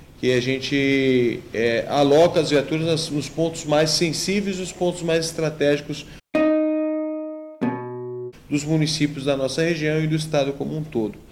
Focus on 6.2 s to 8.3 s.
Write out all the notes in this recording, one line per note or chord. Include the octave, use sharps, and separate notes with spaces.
D#4
B2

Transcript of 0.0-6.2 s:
que a gente é, aloca as viaturas nos pontos mais sensíveis, nos pontos mais estratégicos